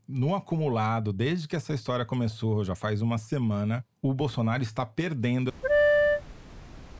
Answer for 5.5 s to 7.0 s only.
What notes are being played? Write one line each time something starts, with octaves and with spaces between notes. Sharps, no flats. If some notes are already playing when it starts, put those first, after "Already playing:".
C5
D5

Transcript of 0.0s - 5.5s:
no acumulado, desde que essa história começou, já faz uma semana, o Bolsonaro está perdendo